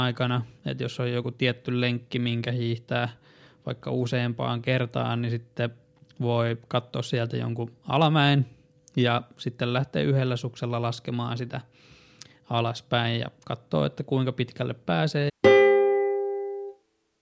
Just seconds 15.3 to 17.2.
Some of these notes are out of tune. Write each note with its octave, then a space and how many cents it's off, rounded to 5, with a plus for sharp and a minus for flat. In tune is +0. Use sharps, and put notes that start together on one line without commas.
G4 +35 C5 +0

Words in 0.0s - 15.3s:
aikana, että jos on joku tietty lenkki, minkä hiihtää vaikka useampaan kertaan, niin sitten voi katsoa sieltä jonkun alamäen ja sitten lähteä yhdellä suksella laskemaan sitä alaspäin ja katsoa, että kuinka pitkälle pääsee